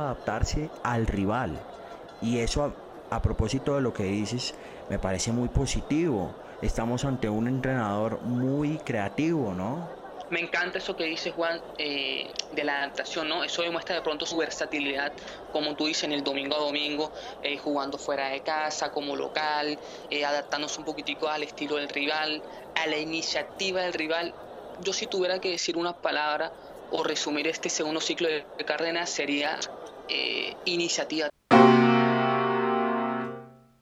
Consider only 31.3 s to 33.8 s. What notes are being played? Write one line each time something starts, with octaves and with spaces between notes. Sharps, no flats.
C3 A#3 F#4 G4 C5